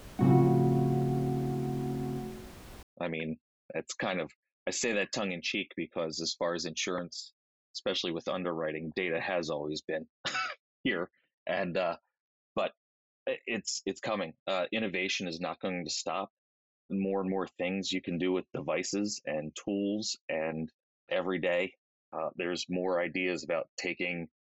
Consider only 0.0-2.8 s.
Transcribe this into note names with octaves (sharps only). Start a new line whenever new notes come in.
A2 C#3 F3 C4 F#4 F#5